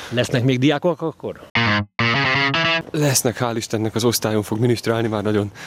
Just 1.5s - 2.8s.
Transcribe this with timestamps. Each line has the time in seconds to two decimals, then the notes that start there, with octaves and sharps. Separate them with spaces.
1.57 A#2
1.66 G#2
2.00 A#2
2.15 C#3
2.25 C3
2.36 C#3
2.55 E3
2.65 E3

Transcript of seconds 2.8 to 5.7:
Lesznek, hál' Istennek az osztályon fog minisztrálni, már nagyon